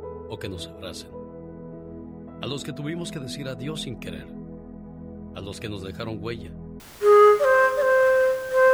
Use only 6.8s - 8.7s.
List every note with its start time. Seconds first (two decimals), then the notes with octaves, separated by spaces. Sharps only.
7.02 G#4
7.40 D5
7.44 C5
7.77 D5
7.82 C5
8.52 C5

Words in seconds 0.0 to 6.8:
o que nos abracen a los que tuvimos que decir adiós sin querer, a los que nos dejaron huella,